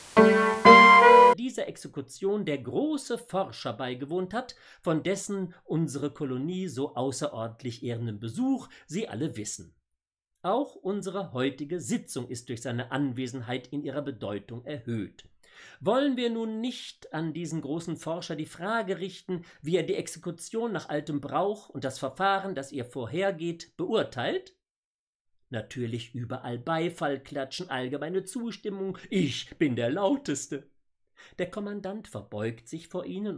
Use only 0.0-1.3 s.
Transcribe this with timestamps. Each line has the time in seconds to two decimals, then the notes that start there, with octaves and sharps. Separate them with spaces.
0.17 G3 A3
0.65 G3 A#3 C6
1.01 B4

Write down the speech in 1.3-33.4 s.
dieser Exekution der große Forscher beigewohnt hat, von dessen unsere Kolonie so außerordentlich ehrenden Besuch Sie alle wissen. Auch unsere heutige Sitzung ist durch seine Anwesenheit in ihrer Bedeutung erhöht. Wollen wir nun nicht an diesen großen Forscher die Frage richten, wie er die Exekution nach altem Brauch und das Verfahren, das ihr vorhergeht, beurteilt? Natürlich überall Beifall klatschen, allgemeine Zustimmung, ich bin der Lauteste. Der Kommandant verbeugt sich vor ihnen